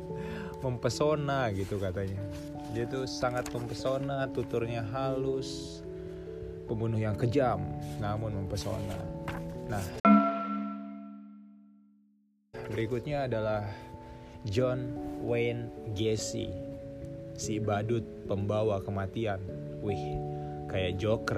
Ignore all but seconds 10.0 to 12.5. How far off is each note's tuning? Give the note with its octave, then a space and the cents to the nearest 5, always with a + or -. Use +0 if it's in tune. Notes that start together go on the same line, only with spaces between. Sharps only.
G#3 +0 C#4 +10